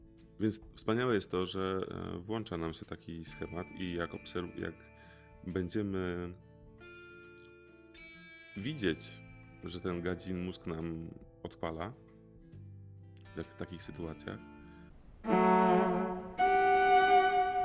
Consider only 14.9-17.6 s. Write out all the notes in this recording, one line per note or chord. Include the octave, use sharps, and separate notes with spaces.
F#3 A3
G4 F#5